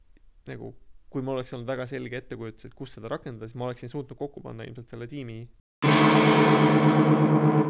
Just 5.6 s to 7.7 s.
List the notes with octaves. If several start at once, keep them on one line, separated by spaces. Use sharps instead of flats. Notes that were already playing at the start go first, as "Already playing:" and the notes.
D3 D#3 A3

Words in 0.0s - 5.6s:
nagu kui mul oleks olnud väga selge ettekujutus, et kus seda rakendada, siis ma oleksin suutnud kokku panna ilmselt selle tiimi